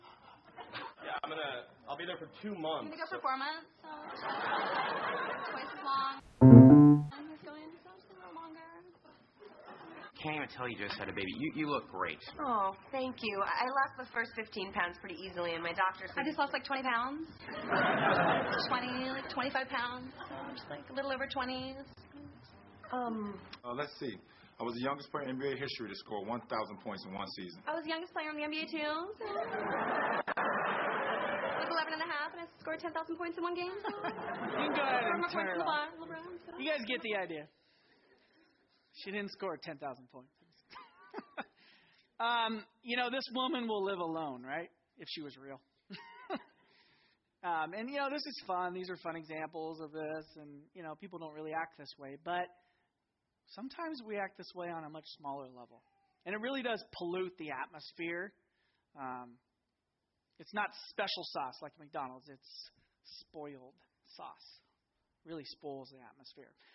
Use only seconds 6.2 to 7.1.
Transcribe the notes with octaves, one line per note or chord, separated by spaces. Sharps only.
C3
A#2
C3
D3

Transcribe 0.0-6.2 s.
Yeah, I'm gonna. I'll be there for two months. I'm gonna go for four months, so twice as long.